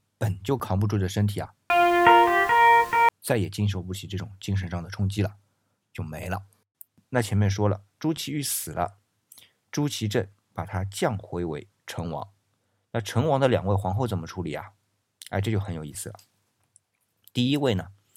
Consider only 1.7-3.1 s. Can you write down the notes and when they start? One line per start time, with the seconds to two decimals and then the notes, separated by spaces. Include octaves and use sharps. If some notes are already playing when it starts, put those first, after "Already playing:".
Already playing: F4
2.07 A#4
2.27 G4
2.49 A#4
2.93 A#4